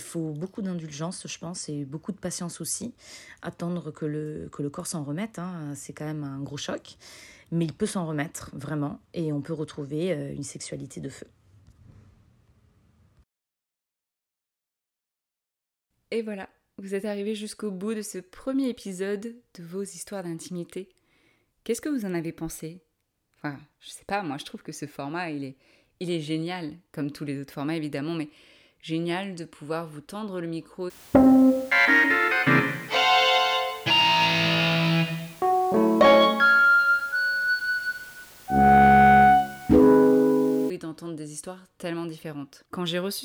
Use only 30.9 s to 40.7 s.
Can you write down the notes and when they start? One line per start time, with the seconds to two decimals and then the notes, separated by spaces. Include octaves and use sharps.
31.15 C4
31.72 C#5 F5 G5 A5 B5 C6
31.88 C#4 D#4 A#4
32.10 F4 A4
32.31 C5 F#5 D#6
32.47 C#3 E3 A#3 C4 D4
32.91 A4 C5 F5 F#5
33.86 E3 A#5
35.42 F#4
35.72 F#3 A3 E4
36.01 C#4 D#5 C#6
36.40 F6 G#6
37.12 F#6
38.51 C#2 F#5
39.70 C4 D#4 G#4 B4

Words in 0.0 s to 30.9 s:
faut beaucoup d'indulgence, je pense, et beaucoup de patience aussi. Attendre que le, que le corps s'en remette, hein, c'est quand même un gros choc mais il peut s'en remettre vraiment et on peut retrouver euh, une sexualité de feu. Et voilà, vous êtes arrivé jusqu'au bout de ce premier épisode de vos histoires d'intimité. Qu'est-ce que vous en avez pensé? Enfin, je sais pas, moi je trouve que ce format, il est, il est génial, comme tous les autres formats évidemment, mais génial de pouvoir vous tendre le micro